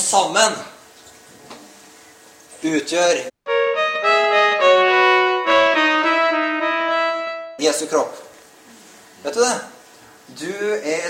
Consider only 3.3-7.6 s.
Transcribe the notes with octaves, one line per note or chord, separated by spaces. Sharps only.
A#4 C#5
D#5
G#4 E5
D#5
F#4 C#5
B4
E4 C#5
D#4 D#5
E4 E5
D#4
E4 D#5
E5